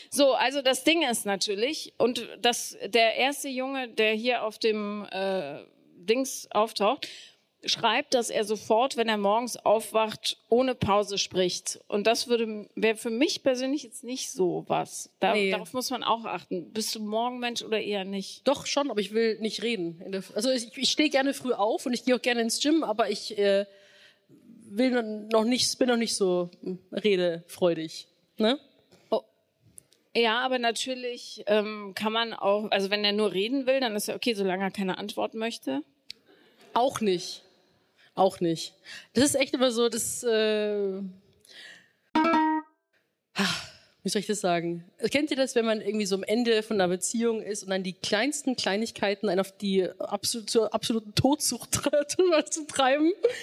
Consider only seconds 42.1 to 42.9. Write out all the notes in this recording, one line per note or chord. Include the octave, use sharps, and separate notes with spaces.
D#4
E4
D#4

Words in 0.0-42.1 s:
So, also das Ding ist natürlich, und das, der erste Junge, der hier auf dem äh, Dings auftaucht, schreibt, dass er sofort, wenn er morgens aufwacht, ohne Pause spricht. Und das würde wäre für mich persönlich jetzt nicht so was. Da, Nee. Darauf muss man auch achten. Bist du Morgenmensch oder eher nicht? Doch schon, aber ich will nicht reden. Also ich, ich stehe gerne früh auf und ich gehe auch gerne ins Gym, aber ich äh, will noch nicht, bin noch nicht so hm, redefreudig. Ne? Ja, aber natürlich ähm, kann man auch, also wenn er nur reden will, dann ist ja okay, solange er keine Antwort möchte. Auch nicht. Auch nicht. Das ist echt immer so, das, äh,